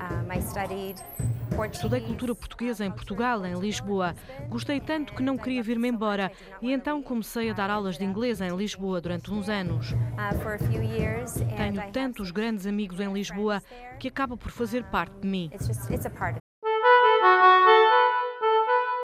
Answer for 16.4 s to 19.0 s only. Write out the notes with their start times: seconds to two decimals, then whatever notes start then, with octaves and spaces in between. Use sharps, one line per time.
16.64 A4
16.83 B4
17.03 A4
17.22 F#4
17.41 F#4
17.66 A4
17.91 B4
18.41 A4
18.68 B4